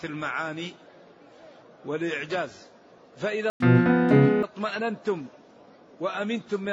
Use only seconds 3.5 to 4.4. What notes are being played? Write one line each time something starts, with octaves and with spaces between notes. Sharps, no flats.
B2 F3
B3
C#3 G#3